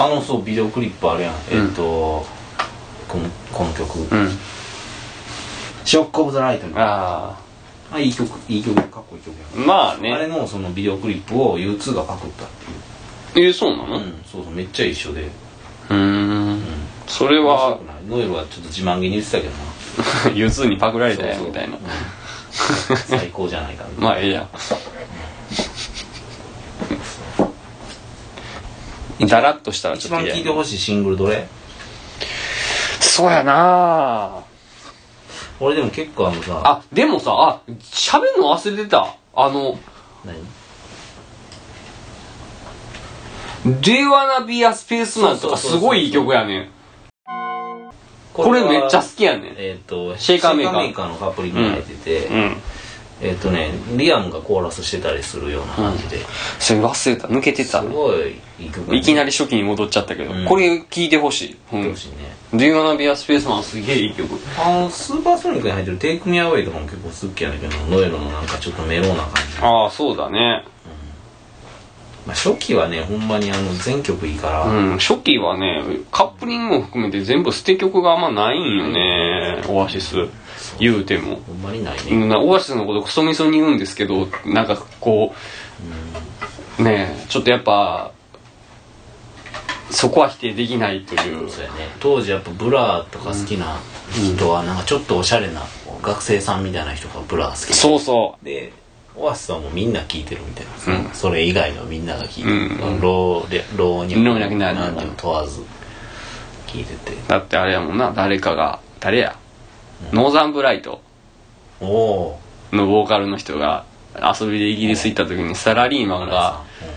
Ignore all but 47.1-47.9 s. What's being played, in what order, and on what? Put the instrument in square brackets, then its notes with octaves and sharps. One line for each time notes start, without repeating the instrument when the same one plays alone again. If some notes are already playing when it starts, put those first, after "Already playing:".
[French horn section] F3 A#3 [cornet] F#5 [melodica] C6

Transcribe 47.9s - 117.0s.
これはめっちゃ好きやねん。えっ、とシェイカーメーカー。のカップリングに入ってて、うんえっ、とねリアムがコーラスしてたりするような感じで、それ忘れた。抜けてすた。ねごいいい曲いきなりり初期に戻っちゃったけど、うん。これ聴いてほしい、うん。ほしいね。Do you wanna be a spaceman? すげえいい曲。あのスーパーソニックに入ってる「テイクミアウェイとかも結構好きやねんけどノエルのなんかちょっとメローな感じああそうだね。まあ、初期はねほんまにあの全曲いいから、うん。初期はねカップリングも含めて全部捨て曲があんまないんよねオアシス言うても。ほんまにないね、うんオアシスのことクソみそに言うんですけどなんかこうねえちょっとやっぱそこは否定できないという。そうやね。当時やっぱブラとか好きな人はなんかちょっとおしゃれな学生さんみたいな人がブラ好きでそうそでオアシスはもうみんな聴いてるみたいな、うん。それ以外のみんなが聴いてる、うん。老若男女問わず聴いてて。うだってあれやもんな誰かが誰や、ノーザンブライト。のボーカルの人が遊びでイギリス行った時にサラリーマンが